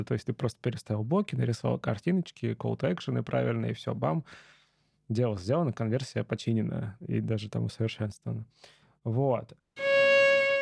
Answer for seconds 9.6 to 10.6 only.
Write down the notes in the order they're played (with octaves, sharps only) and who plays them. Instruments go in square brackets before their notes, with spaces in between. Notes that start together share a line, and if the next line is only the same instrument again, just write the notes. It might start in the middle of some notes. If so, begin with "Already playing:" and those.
[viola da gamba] C#5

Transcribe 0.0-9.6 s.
То есть ты просто переставил блоки, нарисовал картиночки, call to action правильные, и все, бам, дело сделано, конверсия починена и даже там усовершенствована. Вот.